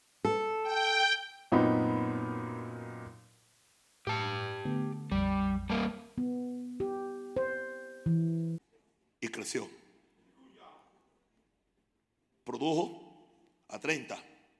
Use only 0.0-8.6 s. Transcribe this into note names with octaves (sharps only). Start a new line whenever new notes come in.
A4
G5
F#2 A#2 B3 C4 D#4 B5
A2 G4 A5
D3 A3 B3
A#1 F2 G3
G3 A#3 A5
B3
G4
C5
E3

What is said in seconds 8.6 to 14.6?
y creció. Produjo a 30,